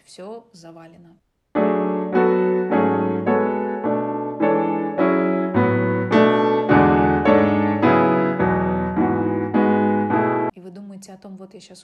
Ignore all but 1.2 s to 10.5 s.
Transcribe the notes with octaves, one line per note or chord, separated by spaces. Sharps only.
F#3 A3 D4 G#4
F#3 B3 F#4 A4
G#2 F#3 A3 C#4 G#4
G#3 B3 F#4 A4 C#5
B2 A3 D4
E3 G#3 D4 A4 C#5
F#3 C#4 E4 G#4
A2 F#3 B3
B2 A3 D4
E2 D3 G#3 D4 F#4
G#2 G#3 D4 A4 C#5
C#3 F#3 B3 E4 G#4
E2 B2 F#3
G#2 E3 B3 F#4
G#2 G#3 B3 F#4
B2 A3 E4 G#4